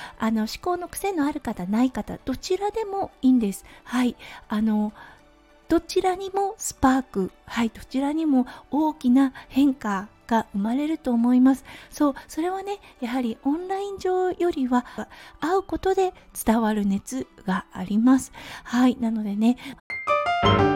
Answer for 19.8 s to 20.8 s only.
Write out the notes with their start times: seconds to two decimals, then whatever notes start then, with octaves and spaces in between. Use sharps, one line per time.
19.90 C7
20.07 D5 D6 D#6
20.26 F5
20.42 G#1 F#2 G#3 C6 G7
20.59 D3 G4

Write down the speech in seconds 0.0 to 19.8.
あの、思考の癖のある方、ない方、どちらでもいいんです。はい。あの、どちらにもスパーク、はい、どちらにも大きな変化が生まれると思います。そうそれはねやはりオンライン上よりは会うことで伝わる熱があります。はいなのでね